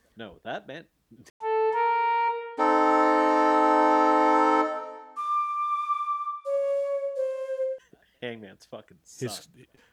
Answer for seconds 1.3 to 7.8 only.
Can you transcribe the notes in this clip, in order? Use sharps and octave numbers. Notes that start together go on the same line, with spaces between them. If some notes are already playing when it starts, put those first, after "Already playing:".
A4
A#4
C4 D#4 A4
D6
C#5
C5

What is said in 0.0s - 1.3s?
No, that meant